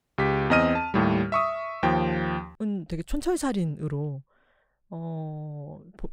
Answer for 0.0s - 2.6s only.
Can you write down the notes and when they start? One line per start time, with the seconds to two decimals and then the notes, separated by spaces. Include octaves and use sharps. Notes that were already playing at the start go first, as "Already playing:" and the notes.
0.18 C#2 G4 B6
0.50 E2 C4 D#5 F6 D#7
0.75 A5
0.94 D#2 A2 G3
1.32 E5 C#6 D#6
1.83 D#2 F3 G5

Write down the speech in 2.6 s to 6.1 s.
되게 촌철살인으로 어